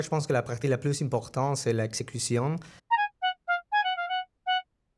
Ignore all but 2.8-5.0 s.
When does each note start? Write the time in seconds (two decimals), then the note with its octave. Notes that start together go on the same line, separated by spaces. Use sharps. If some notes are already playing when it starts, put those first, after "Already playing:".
2.90 A#5
2.97 G#5
3.21 F#5
3.47 F5
3.72 G#5
3.83 F#5
3.96 F5
4.08 F#5
4.46 F#5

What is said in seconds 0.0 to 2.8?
Je pense que la partie la plus importante, c'est l'exécution